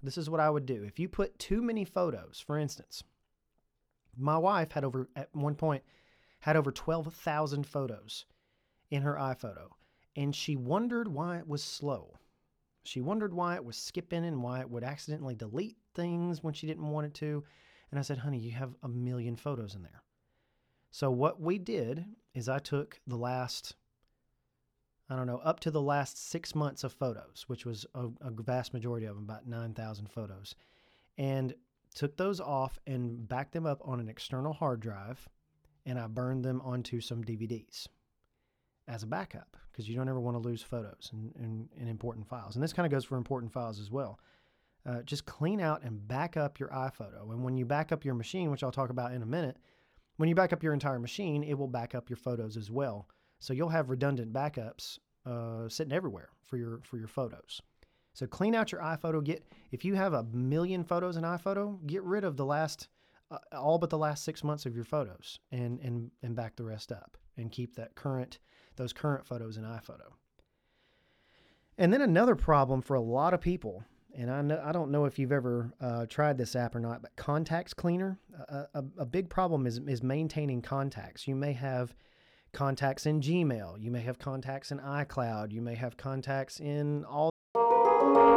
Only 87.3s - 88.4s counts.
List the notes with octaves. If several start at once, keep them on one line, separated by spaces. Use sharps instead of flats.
A#3
B4
G#4
C#4
A#3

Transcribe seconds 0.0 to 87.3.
This is what I would do. If you put too many photos, for instance, my wife had over, at one point, had over 12,000 photos in her iPhoto, and she wondered why it was slow. She wondered why it was skipping and why it would accidentally delete things when she didn't want it to. And I said, honey, you have a million photos in there. So what we did is I took the last, I don't know, up to the last six months of photos, which was a, a vast majority of them, about 9,000 photos, and took those off and backed them up on an external hard drive, and I burned them onto some DVDs as a backup because you don't ever want to lose photos and, and, and important files. And this kind of goes for important files as well. Uh, just clean out and back up your iPhoto. And when you back up your machine, which I'll talk about in a minute, when you back up your entire machine, it will back up your photos as well. So you'll have redundant backups uh, sitting everywhere for your for your photos. So clean out your iPhoto. Get if you have a million photos in iPhoto, get rid of the last uh, all but the last six months of your photos and and and back the rest up and keep that current those current photos in iPhoto. And then another problem for a lot of people, and I know I don't know if you've ever uh, tried this app or not, but Contacts Cleaner. A, a, a big problem is is maintaining contacts. You may have contacts in Gmail, you may have contacts in iCloud, you may have contacts in all